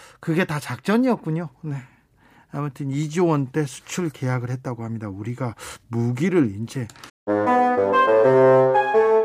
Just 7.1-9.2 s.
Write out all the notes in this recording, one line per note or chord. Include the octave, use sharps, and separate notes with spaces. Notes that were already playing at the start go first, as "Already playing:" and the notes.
G#2
B3
G2
C5
A2
C3
G#5
A3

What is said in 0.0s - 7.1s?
그게 다 작전이었군요. 네. 아무튼 2조 원대 수출 계약을 했다고 합니다. 우리가 무기를 이제